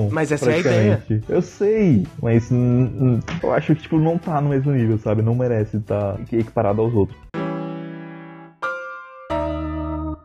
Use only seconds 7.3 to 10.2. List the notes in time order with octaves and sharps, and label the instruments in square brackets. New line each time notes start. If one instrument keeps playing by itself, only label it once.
[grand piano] E3 G3 C#4
C5 D6 F6
[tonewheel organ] D#2 D#4 [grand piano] D5 E5 A#5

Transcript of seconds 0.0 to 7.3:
Mas- mas essa é a praticamente. Eu sei, mas eu acho que, tipo, não tá no mesmo nível, sabe? Não merece estar equiparado aos outros.